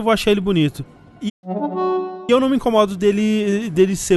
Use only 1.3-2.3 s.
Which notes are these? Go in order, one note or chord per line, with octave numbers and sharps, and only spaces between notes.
F#3
G#3
D4
F#3
F#4